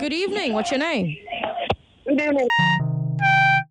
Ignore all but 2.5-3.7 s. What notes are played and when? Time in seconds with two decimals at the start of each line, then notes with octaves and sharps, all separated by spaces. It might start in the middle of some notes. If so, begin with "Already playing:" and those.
Already playing: A#5
2.58 D3 F3
2.79 C3 D#3
3.21 G5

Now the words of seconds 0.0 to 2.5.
Good evening. What's your name? Good evening.